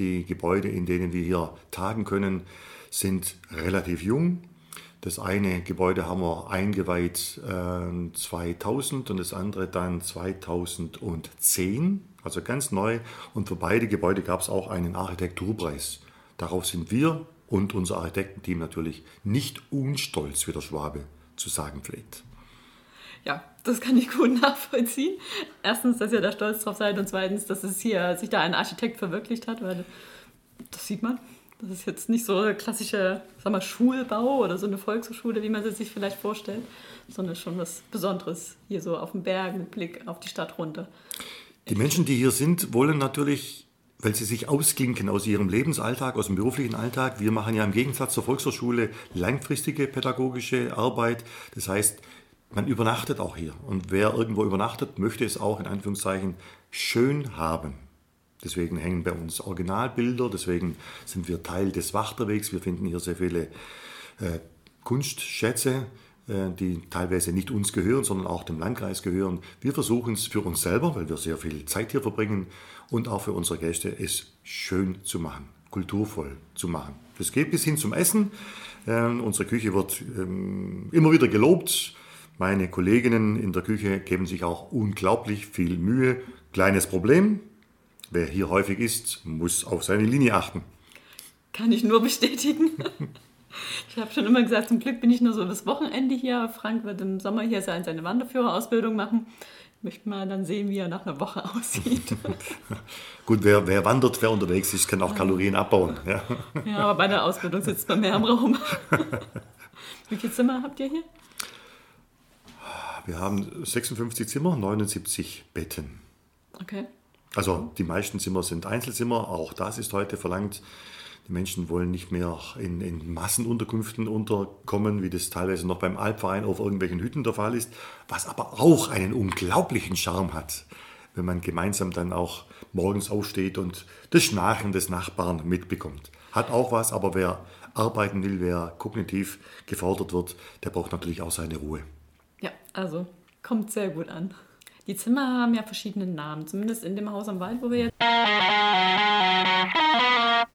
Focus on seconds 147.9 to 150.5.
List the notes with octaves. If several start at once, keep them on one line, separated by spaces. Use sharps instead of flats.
A#3
G#3
F#3
G#3
F#3
G#3
F#3
F#3
E4
D#4
A#3
B3
A#3